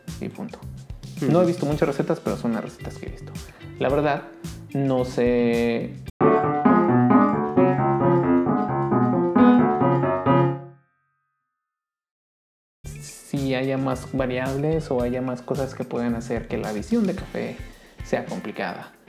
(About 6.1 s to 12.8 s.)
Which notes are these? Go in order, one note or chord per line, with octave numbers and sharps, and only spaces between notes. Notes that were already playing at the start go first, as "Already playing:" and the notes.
D3 F#3 A3
D3
F3 G#3
B2
G#3 D4
D2
C#3 F#3
C#2
C#3 F3
F2
D3 G#3
C#2
B2 G#3
F3
G#3 B3
D2
C#3 F3
F#2
C#3 F3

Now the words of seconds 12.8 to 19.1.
si haya más variables o haya más cosas que puedan hacer que la visión de café sea complicada.